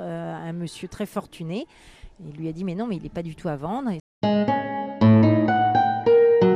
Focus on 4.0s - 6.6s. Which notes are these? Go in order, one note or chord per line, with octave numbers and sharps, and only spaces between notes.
G#3
C#4
A2
D#4
F#5
G5
A#4
F#3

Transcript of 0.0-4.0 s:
euh, à un monsieur très fortuné. Il lui a dit mais non mais il n'est pas du tout à vendre. Et